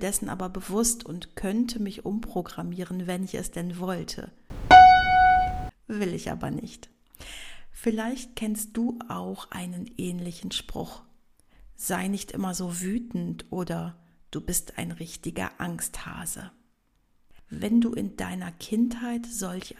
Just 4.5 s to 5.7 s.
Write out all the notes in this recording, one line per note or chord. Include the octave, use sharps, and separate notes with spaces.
F#5